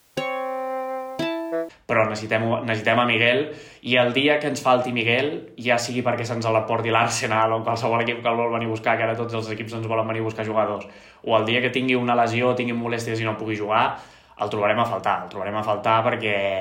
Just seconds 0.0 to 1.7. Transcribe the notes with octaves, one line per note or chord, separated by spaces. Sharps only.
C4 C#5
E4 A5
E3